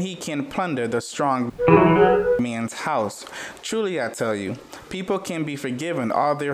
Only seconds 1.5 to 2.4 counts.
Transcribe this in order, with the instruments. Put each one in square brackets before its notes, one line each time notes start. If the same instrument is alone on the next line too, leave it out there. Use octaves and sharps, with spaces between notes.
[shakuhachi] B4
[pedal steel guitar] E3 [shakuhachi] G#4
[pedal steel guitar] F#3 [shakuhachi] E4
[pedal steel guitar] E3
[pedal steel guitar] F#3 [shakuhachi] G#4
[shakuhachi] B4
G#4
B4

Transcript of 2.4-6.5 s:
man's house. Truly I tell you, people can be forgiven all their